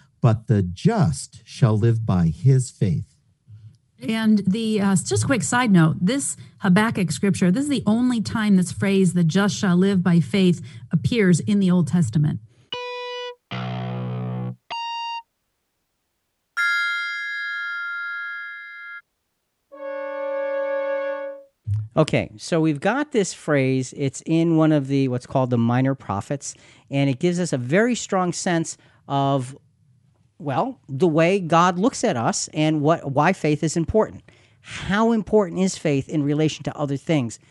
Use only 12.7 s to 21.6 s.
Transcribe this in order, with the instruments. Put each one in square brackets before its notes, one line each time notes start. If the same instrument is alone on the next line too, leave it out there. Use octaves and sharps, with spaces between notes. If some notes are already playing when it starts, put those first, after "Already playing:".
[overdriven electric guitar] B4
B1
A#5
[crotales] F6 G#6 A6 C7
[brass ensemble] D4 C#5